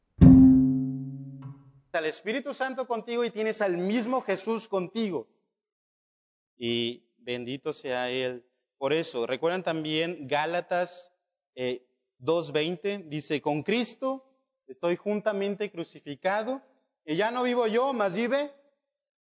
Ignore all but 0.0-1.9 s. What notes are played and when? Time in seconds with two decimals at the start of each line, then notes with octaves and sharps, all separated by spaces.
0.21 C#3 C4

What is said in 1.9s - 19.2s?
al Espíritu Santo contigo y tienes al mismo Jesús contigo. Y bendito sea Él. Por eso, recuerdan también Gálatas 2.20, eh, dice, con Cristo estoy juntamente crucificado y ya no vivo yo, más vive